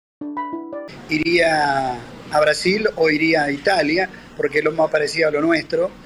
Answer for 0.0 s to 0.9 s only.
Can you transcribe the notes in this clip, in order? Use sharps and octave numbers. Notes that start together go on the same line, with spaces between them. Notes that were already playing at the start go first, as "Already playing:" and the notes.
D4
B5
E4
D5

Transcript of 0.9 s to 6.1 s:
iría a Brasil o iría a Italia, porque es lo más parecido a lo nuestro.